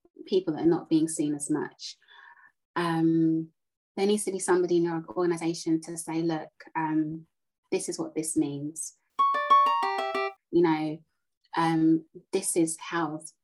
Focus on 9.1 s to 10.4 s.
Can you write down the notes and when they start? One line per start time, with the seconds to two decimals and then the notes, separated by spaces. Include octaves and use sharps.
9.19 C#6
9.34 D5
9.50 C#6
9.66 A#5
9.83 G4
9.98 E5
10.15 G4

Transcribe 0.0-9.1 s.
people that are not being seen as much. Um, there needs to be somebody in your organization to say, look, um, this is what this means.